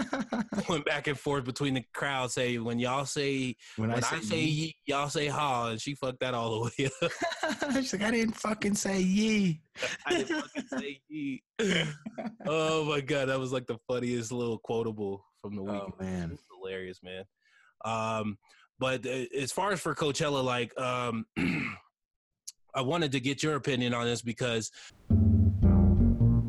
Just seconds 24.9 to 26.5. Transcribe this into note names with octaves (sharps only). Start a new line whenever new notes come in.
E2 G2 A3
A#1 F2 G3
F#1 A#3
A1 A#2